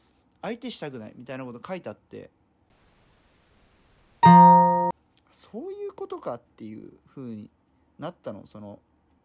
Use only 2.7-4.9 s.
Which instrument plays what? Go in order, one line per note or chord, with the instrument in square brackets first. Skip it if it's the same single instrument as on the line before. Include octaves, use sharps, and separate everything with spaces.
[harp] F3 A#5